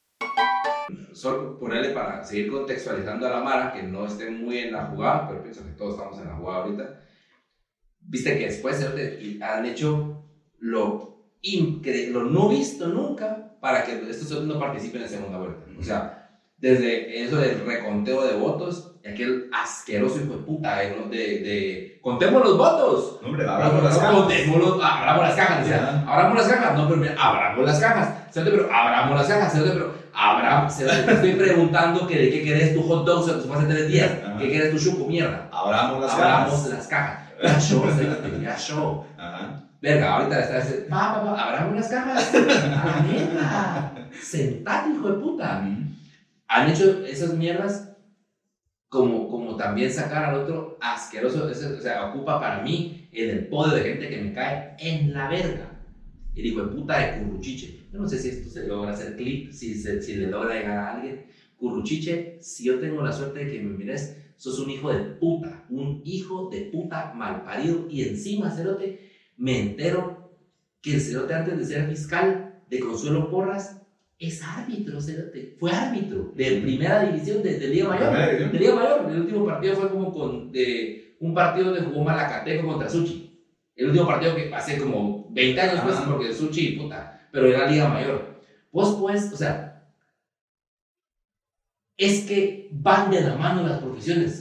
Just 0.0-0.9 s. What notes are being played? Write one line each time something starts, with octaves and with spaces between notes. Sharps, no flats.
C#6
G5 B5 C#6
D5 A5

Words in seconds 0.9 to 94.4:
solo ponerle para seguir contextualizando a la Mara, que no esté muy en la jugada, pero pienso que todos estamos en la jugada ahorita. Viste que después han hecho lo, incre- lo no visto nunca para que estos no participen en segunda vuelta. O sea, desde eso del reconteo de votos, y aquel asqueroso hijo de puta, eh, ¿no? de, de contemos los votos. No, hombre, abramos las cajas. contémoslo, abramos las cajas, decía, Ya. abramos las cajas, no, pero mira, abramos las cajas, cerote, pero abramos las cajas, cerote, pero abramos, cerote, te estoy preguntando que de qué querés tu hot dog, cerote, hace tres días, Ajá. ¿qué querés tu chuco, mierda? Abramos las abramos cajas. las cajas, ya show, cerote, ya show. Ajá. Verga, ahorita está ese, pa, pa, pa, abramos las cajas, a mierda, sentate, hijo de puta. Han hecho esas mierdas como, como también sacar al otro asqueroso, ese, o sea, ocupa para mí en el podio de gente que me cae en la verga. El hijo de puta de Curruchiche. Yo no sé si esto se logra hacer clip, si, se- si le logra llegar a alguien. Curruchiche, si yo tengo la suerte de que me mires, sos un hijo de puta, un hijo de puta mal parido. Y encima, Cerote, me entero que el Cerote antes de ser fiscal de Consuelo Porras es árbitro, Cerote. Fue árbitro de primera división de, de Liga Mayor. De Liga Mayor. El último partido fue como con, de, un partido donde jugó Malacateco contra Suchi. El último partido que pasé como 20 años después, Ajá. porque Suchi, puta, pero era Liga Mayor. Vos pues, o sea, es que van de la mano las profesiones.